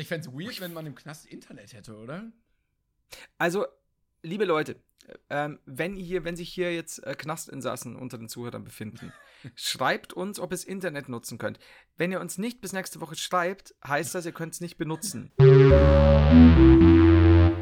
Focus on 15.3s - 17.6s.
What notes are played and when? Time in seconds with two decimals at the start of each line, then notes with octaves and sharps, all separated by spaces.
15.39 C#3 G4
15.71 D2 C#5
16.30 E2 B3
16.55 C2 E4
16.81 F2